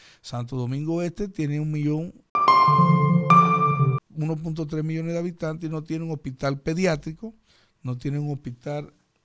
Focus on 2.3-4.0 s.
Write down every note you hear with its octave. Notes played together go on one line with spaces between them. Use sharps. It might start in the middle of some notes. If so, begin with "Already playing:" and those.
D6
C6
D3
F3
D3
D3
F3
D3 D6
D3
C3